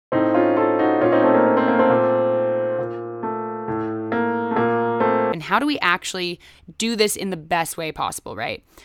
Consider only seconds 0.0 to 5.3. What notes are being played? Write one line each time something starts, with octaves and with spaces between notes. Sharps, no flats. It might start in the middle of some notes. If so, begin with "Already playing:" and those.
A2 C4 D#4
C#4 F4
F4 A4
D#4 F#4
A#2 C#4 F4
C4 D#4
A3 C4
A#3
C#4
C4
A#3
A3 C4
A#2
A#2
A3
A2
A#3
A3
A#2 A#3
A3 C4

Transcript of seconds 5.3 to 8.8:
And how do we actually do this in the best way possible, right?